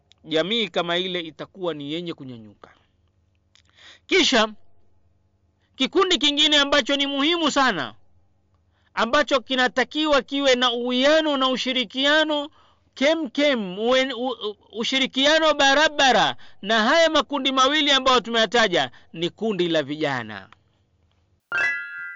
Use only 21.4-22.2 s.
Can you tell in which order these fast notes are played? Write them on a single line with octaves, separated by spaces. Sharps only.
F6 G6 E7 G#6 B6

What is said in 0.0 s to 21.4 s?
jamii kama ile itakuwa ni yenye kunyanyuka. Kisha kikundi kingine ambacho ni muhimu sana ambacho kinatakiwa kiwe na uwiano na ushirikiano kem kem ushirikiano barabara na haya makundi mawili ambayo tumeyataja ni kundi la vijana.